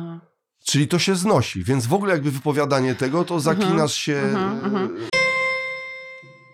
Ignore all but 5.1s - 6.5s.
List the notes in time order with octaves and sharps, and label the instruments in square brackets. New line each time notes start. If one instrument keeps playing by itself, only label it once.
[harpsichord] C5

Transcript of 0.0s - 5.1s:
Czyli to się znosi, więc w ogóle jakby wypowiadanie tego, to zaklinasz się... mhm, y, mhm.